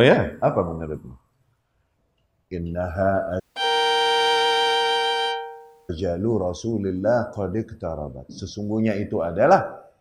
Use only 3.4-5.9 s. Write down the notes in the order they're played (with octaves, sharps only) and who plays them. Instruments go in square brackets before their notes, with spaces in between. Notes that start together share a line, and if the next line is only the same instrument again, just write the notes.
[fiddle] A#4 G5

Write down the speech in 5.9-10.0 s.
ajalu Rasulillah qad Sesungguhnya itu adalah